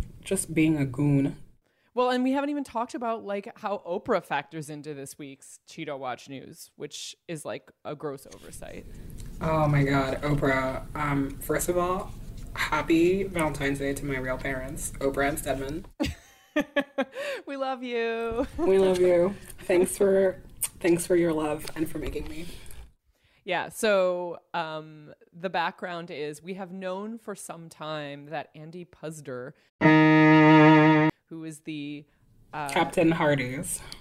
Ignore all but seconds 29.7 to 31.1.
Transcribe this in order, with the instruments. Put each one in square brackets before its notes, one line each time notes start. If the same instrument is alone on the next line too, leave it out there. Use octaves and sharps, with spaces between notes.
[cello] D#3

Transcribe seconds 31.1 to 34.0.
who is the uh, Captain Hardy's.